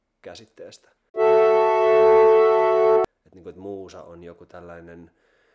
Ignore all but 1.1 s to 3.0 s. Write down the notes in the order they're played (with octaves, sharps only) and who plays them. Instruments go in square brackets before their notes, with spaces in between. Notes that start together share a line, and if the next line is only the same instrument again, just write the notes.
[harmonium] F#4 A4 E5